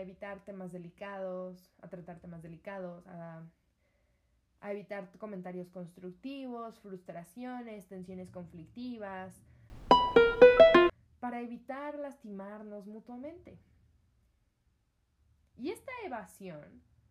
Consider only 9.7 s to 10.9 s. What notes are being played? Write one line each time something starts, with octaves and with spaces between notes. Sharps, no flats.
B5
A#4
B4
E5
F4